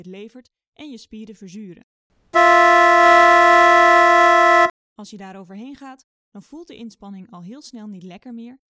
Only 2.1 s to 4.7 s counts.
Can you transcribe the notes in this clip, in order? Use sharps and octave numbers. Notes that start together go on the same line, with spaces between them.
F4 E5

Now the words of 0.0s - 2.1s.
het levert en je spieren verzuren.